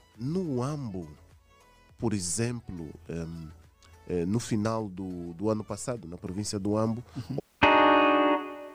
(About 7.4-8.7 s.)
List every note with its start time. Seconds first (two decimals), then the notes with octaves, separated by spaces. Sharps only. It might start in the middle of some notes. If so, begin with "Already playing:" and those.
7.63 D4 D#4 F#4 G#4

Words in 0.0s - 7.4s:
no AMBO, por exemplo, no final do, do ano passado, na província do Ambo, uhum.